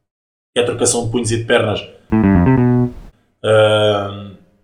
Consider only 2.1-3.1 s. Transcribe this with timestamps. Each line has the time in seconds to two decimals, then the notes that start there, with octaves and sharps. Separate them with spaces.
2.12 A2
2.24 G2
2.35 F2
2.46 C3
2.58 B2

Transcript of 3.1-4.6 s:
ahm,